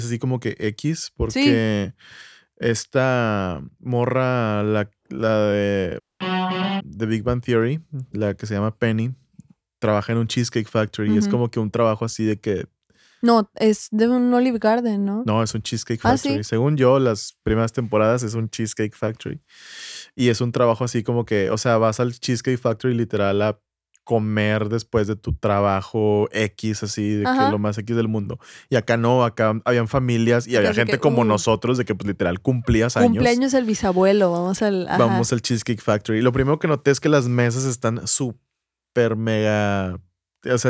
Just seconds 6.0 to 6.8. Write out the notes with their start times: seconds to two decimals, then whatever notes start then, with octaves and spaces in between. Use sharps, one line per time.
6.22 F#3
6.51 F#3
6.63 G3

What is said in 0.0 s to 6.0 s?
así como que X, porque esta morra, la, la de,